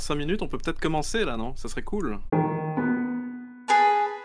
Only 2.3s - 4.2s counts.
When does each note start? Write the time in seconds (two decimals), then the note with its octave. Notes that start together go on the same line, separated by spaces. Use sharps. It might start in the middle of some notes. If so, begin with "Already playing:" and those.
2.32 D#3
2.77 B3
3.68 G#4 B4 A5